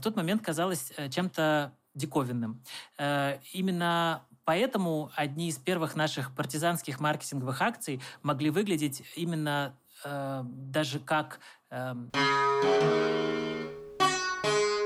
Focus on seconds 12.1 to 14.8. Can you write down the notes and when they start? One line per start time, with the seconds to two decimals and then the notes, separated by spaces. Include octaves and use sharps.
12.14 C#3
12.62 F#2
12.81 D#2
14.00 F#4
14.44 G#3